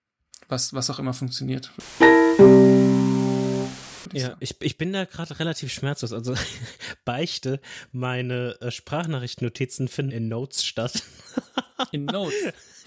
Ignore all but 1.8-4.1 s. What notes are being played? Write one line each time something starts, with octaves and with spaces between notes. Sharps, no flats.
E4 A#4 A5 A#6
C3 G3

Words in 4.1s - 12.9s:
Ich ja, sagen. ich, ich bin da gerade relativ schmerzlos. Also beichte, meine äh, Sprachnachrichtennotizen finden in Notes statt. In Notes?